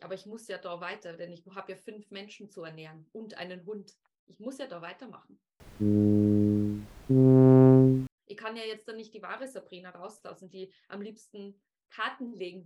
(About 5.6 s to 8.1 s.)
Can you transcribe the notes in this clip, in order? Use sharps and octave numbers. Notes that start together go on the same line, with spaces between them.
G#2
C3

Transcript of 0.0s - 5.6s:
Aber ich muss ja da weiter, denn ich habe ja fünf Menschen zu ernähren und einen Hund. Ich muss ja da weitermachen.